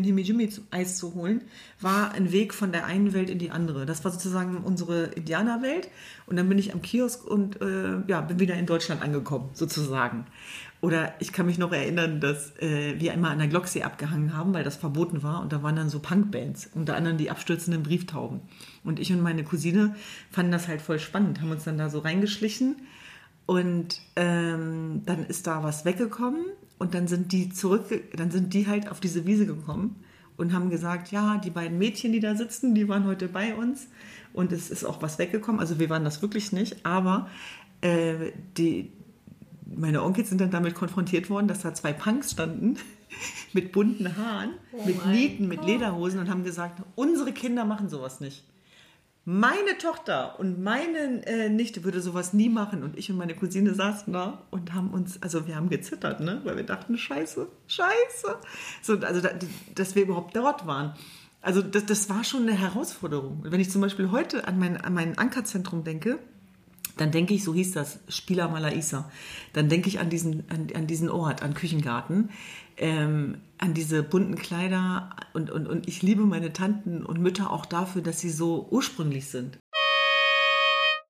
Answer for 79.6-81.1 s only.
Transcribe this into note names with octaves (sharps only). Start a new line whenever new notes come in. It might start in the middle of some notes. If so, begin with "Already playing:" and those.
C#5 D#5